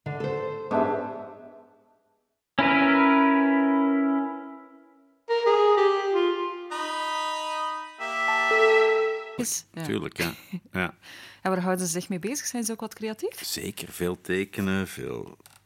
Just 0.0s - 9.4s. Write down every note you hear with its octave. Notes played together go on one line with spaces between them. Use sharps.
D3
A4 C5
G#2 B3 D4 E5
C#4 E4 A#4 B4
A#4
G#4
G4
F4
D#4 B5 D#6
A#3 G4 E5
A5
A4